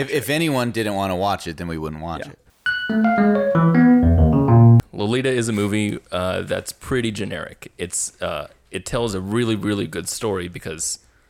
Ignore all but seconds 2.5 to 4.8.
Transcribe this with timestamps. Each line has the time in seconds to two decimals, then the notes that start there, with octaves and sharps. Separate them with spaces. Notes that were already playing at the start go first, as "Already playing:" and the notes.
2.66 F#6
2.90 A3
3.04 F5
3.18 G#3
3.35 C#5
3.55 E3
3.75 B3
4.03 E2
4.18 D#2
4.33 C#3
4.48 A#2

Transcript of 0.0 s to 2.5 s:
If, it if anyone didn't want to watch it, then we wouldn't watch Yeah. it.